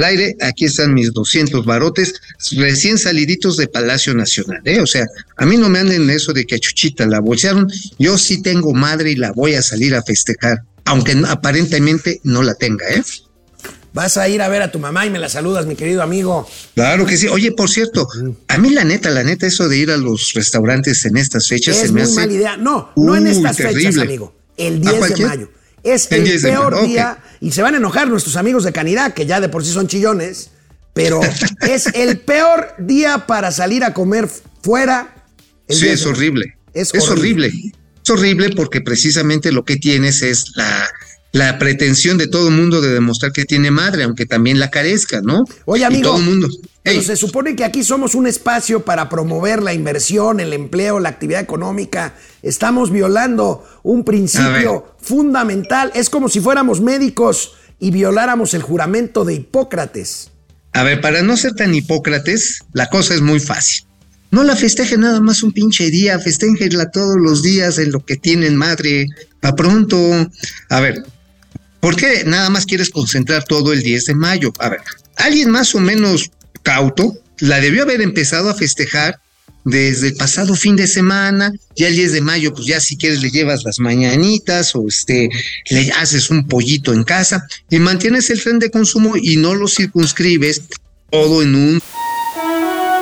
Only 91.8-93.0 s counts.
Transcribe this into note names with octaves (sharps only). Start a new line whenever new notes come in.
A#5
E4
F#4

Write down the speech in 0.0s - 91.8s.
aire, aquí están mis 200 barotes recién saliditos de Palacio Nacional, ¿eh? O sea, a mí no me anden eso de que a Chuchita la bolsearon, yo sí tengo madre y la voy a salir a festejar, aunque aparentemente no la tenga, ¿eh? Vas a ir a ver a tu mamá y me la saludas, mi querido amigo. Claro que sí. Oye, por cierto, a mí la neta, la neta, eso de ir a los restaurantes en estas fechas es se me muy hace... mala idea. No, no en estas fechas, amigo el 10 de mayo. Es el, peor día, y se van a enojar nuestros amigos de Canidad, que ya de por sí son chillones, pero es el peor día para salir a comer fuera. sí, es horrible. Es, horrible. Es horrible porque precisamente lo que tienes es la, la pretensión de todo el mundo de demostrar que tiene madre, aunque también la carezca, ¿no? Oye, amigo, Y todo el mundo. Pero se supone que aquí somos un espacio para promover la inversión, el empleo, la actividad económica. Estamos violando un principio fundamental. Es como si fuéramos médicos y violáramos el juramento de Hipócrates. A ver, para no ser tan hipócrates, la cosa es muy fácil. No la festejen nada más un pinche día, festéjenla todos los días en lo que tienen madre, pa' pronto. A ver, ¿por qué nada más quieres concentrar todo el 10 de mayo? A ver, alguien más o menos cauto la debió haber empezado a festejar desde el pasado fin de semana, ya el 10 de mayo, pues ya si quieres le llevas las mañanitas o este, le haces un pollito en casa y mantienes el tren de consumo y no lo circunscribes todo en un